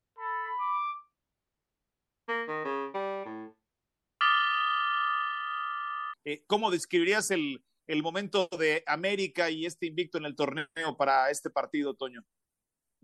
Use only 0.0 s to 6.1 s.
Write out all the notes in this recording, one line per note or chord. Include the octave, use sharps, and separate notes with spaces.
A4 B5
D6
A#3
D#3
C#3
G3
A2
D6 D#6 F6 A6 B6 G7